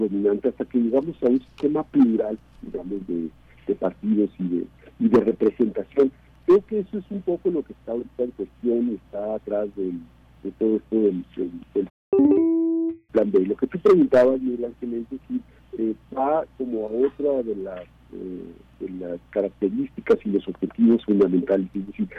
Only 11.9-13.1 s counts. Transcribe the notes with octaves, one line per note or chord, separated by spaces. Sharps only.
G4
C#4
D4
G4
E4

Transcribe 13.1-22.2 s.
plan B. Lo que tú preguntabas, Miguel Ángel, es decir, eh, va como a otra de las, eh, de las características y los objetivos fundamentales, es decir,